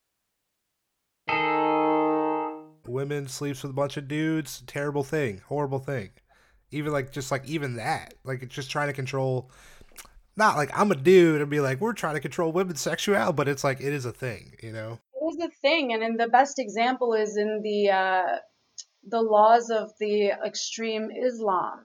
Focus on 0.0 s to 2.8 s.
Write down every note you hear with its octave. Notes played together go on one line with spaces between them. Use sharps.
D#3 D#4 G#4 A4